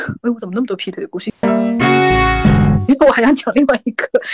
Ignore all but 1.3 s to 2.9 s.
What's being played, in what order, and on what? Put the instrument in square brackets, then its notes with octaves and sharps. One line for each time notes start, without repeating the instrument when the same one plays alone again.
[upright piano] G3 E5 [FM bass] A#3
[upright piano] C#3 [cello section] F#4
[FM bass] A1
[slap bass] E1 D3 G#3 [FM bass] G2